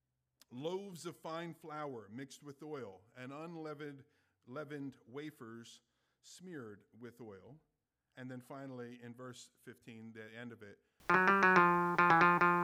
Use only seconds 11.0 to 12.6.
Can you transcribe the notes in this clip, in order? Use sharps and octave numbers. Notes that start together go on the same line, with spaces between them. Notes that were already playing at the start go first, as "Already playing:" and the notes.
F3
F#3
G3
F#3
F3
F3
E3
F3
F3